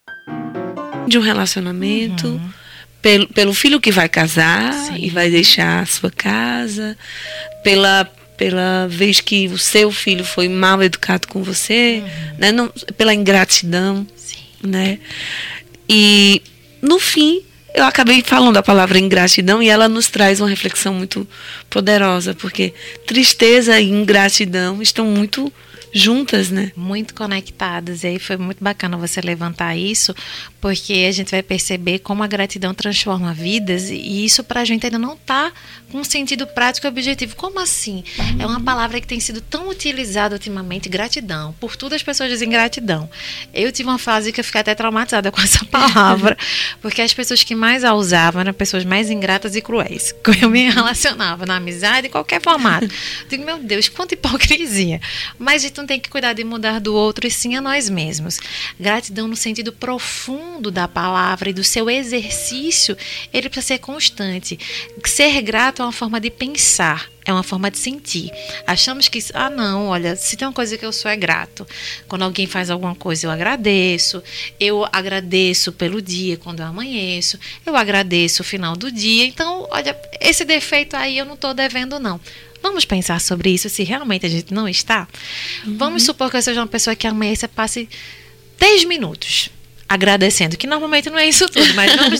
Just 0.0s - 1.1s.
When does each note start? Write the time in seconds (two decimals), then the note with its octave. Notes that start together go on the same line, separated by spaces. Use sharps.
0.08 G6
0.27 D#2 B2 D#3 A#3
0.54 A#2 F3 F#3 C#4 E4 F4
0.77 D4 D5 C6
0.92 C#2 C#3 C#4 E4 G5 B5